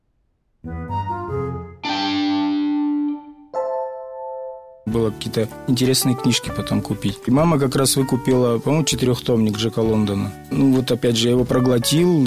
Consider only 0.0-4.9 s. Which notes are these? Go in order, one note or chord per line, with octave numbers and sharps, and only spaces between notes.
E2 B3
G2 A#5
F4
F2 C3 G#4
D4 G5
C5 E5 A5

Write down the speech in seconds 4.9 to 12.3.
было какие-то интересные книжки потом купить. И мама как раз выкупила, по-моему, четырехтомник Джека Лондона. Ну вот опять же, я его проглотил,